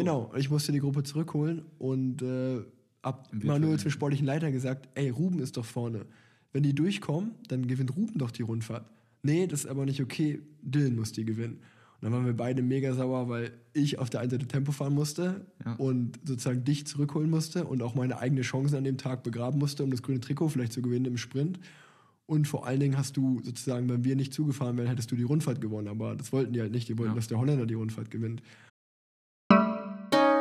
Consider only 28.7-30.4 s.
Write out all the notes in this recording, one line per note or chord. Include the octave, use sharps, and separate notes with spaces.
G3 A3
C#4 D#4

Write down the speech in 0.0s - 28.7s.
Genau, ich musste die Gruppe zurückholen und äh, ab Manuel zum sportlichen Leiter gesagt, ey, Ruben ist doch vorne. Wenn die durchkommen, dann gewinnt Ruben doch die Rundfahrt. Nee, das ist aber nicht okay, Dylan muss die gewinnen. Dann waren wir beide mega sauer, weil ich auf der einen Seite Tempo fahren musste Ja. und sozusagen dich zurückholen musste und auch meine eigenen Chancen an dem Tag begraben musste, um das grüne Trikot vielleicht zu gewinnen im Sprint. Und vor allen Dingen hast du sozusagen, wenn wir nicht zugefahren wären, hättest du die Rundfahrt gewonnen. Aber das wollten die halt nicht. Die wollten, Ja. dass der Holländer die Rundfahrt gewinnt.